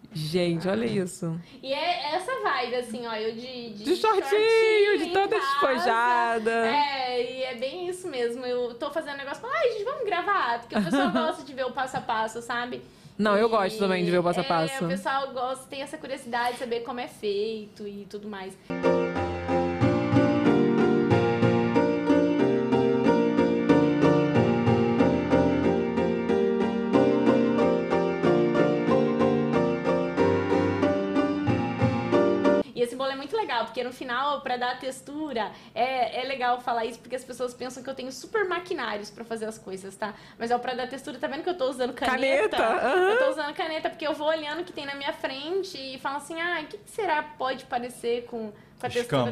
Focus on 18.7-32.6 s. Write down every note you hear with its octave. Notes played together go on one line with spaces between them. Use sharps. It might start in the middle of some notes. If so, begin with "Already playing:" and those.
Already playing: F3 C4 A#4 D5
F3 C4 A#4 D5
F2 F3 C4
F2 F3 C4
A#2 F3 D4
A#2 F3 D4
D3 G3 A#3 F4
D3 G3 A#3 F4
A#2 F3 A#3 F4
A#2 F3 A#3 F4
F3 D4 A#4
F3 D4 A#4
C3 A#3 G4
C3 A#3 G4
F3 A#3 D4 A#4
F3 A#3 D4 A#4
D3 F3 D4 A#4 D5
D3 F3 D4 A#4 D5
A#2 F3 A#3 G4
A#2 F3 A#3 G4
F2 C3 F3 D4 A#4
F2 C3 F3 D4 A#4
F3 A#3 G4
F3 A#3 G4
G3 A#3 G4
G3 A#3 G4
C3 A#3 D4 G4 C5
C3 A#3 D4 G4 C5
F3 C4 G4 A#4 D5
F3 C4 G4 A#4 D5
D3 F3 A#3 F4 D5
D3 F3 A#3 F4 D5
D3 A#3 G4 C5
D3 A#3 G4 C5
F3 C4 A#4 D5
F3 C4 A#4 D5
G2 F3 C4 G4 A#4
G2 F3 C4 G4 A#4
G3 D4 G4 D5
G3 D4 G4 D5
A#2 F3 C4
A#2 F3 C4
G3 D4 F4 A#4 D5
G3 D4 F4 A#4 D5